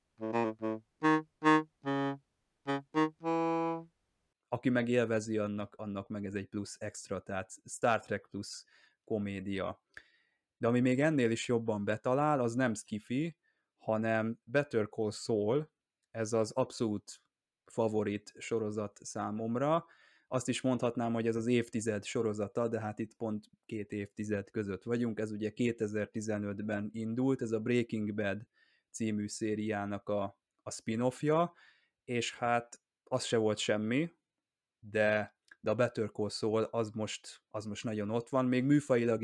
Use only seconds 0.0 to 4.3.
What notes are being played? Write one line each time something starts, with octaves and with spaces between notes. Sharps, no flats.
A2
A#2
A2
A2
D#3
D#3
C#3
C#3
D#3
E3